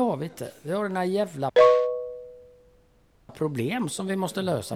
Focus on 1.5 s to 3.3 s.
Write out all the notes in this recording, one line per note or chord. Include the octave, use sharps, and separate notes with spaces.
B4 D#5 C#6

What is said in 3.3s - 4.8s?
problem som vi måste lösa